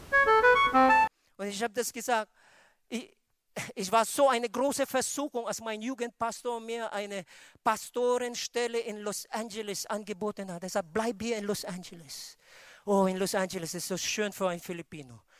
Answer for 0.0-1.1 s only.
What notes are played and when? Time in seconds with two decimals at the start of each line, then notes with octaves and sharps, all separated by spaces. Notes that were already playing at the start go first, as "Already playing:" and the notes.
0.12 C#5
0.27 A4
0.43 B4
0.55 C#6
0.73 C4
0.89 A5